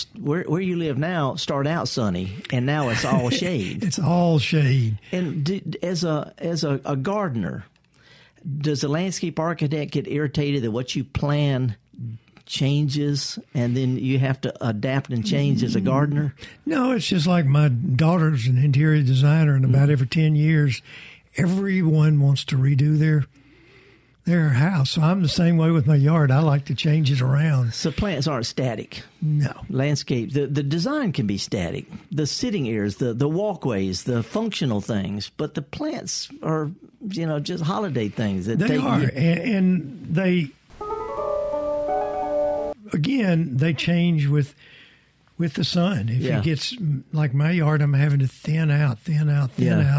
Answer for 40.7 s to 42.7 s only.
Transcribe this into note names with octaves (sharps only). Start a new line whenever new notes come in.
G#4
A4
B4
C#5
G#3 D5
D4
G#3 F#5
G#5
F#5
D4
A3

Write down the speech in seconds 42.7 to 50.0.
again they change with with the sun. If Yeah. it gets like my yard, I'm having to thin out, thin out, thin Yeah.